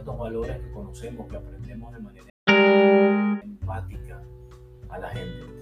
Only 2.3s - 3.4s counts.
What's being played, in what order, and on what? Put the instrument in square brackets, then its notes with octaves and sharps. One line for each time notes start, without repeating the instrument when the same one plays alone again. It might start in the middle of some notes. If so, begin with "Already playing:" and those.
[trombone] G3 [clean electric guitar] G#3 A#4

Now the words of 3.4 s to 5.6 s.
empática a la gente